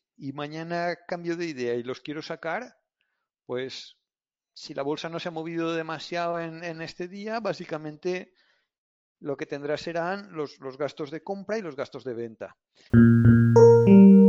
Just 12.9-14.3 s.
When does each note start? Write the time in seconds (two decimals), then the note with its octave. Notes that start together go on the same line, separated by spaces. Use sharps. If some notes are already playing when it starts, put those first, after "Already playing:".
12.94 A#2
13.25 A#2
13.56 A#4
13.87 G3